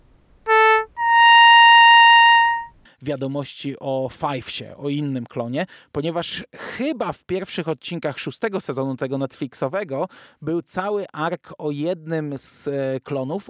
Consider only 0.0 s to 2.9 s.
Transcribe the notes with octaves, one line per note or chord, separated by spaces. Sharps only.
A4
A#5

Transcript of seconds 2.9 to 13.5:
wiadomości o Fivesie, o innym klonie, ponieważ chyba w pierwszych odcinkach szóstego sezonu tego Netflixowego był cały ark o jednym z e, klonów,